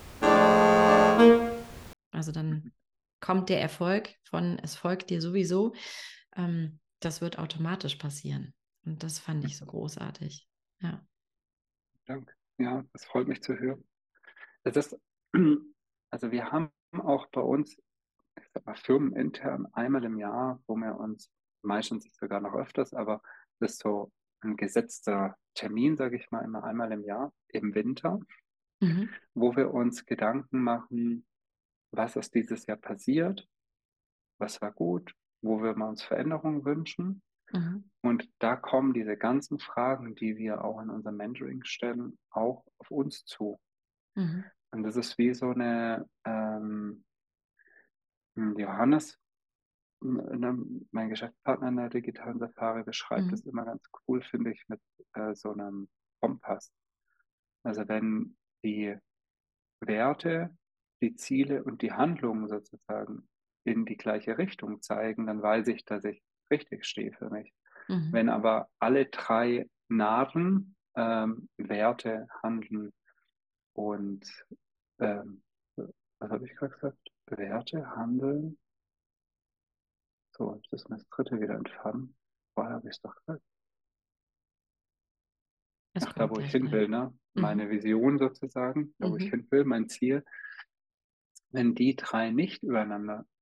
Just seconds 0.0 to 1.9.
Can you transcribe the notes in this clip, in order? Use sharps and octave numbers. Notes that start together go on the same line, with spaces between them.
A2 F3 G#3 D4
D4
A#3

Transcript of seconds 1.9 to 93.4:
Also dann mhm kommt der Erfolg von es folgt dir sowieso. Ähm, das wird automatisch passieren. Und das fand ich so großartig. Ja. Danke. Ja, das freut mich zu hören. Das ist, also wir haben auch bei uns, ich sag mal, firmenintern einmal im Jahr, wo wir uns, meistens sogar noch öfters, aber das ist so ein gesetzter Termin, sage ich mal, immer einmal im Jahr im Winter, mhm. wo wir uns Gedanken machen, was ist dieses Jahr passiert, was war gut, wo wir uns Veränderungen wünschen. Mhm. Und da kommen diese ganzen Fragen, die wir auch in unserem Mentoring stellen, auch auf uns zu. Mhm. Und das ist wie so eine ähm, Johannes, ne, mein Geschäftspartner in der digitalen Safari, beschreibt mhm. das immer ganz cool, finde ich, mit äh, so einem Kompass. Also wenn die Werte die Ziele und die Handlungen sozusagen in die gleiche Richtung zeigen, dann weiß ich, dass ich richtig stehe für mich. Mhm. Wenn aber alle drei Nadeln, ähm, Werte, Handeln und ähm, was habe ich gerade gesagt? Werte, Handeln, So, jetzt ist mir das dritte wieder entfallen. Vorher habe ich es doch gesagt. Ach, da, wo ich hin will, ne? Mhm. Meine Vision sozusagen, da, wo mhm. ich hin will, mein Ziel. Wenn die drei nicht übereinander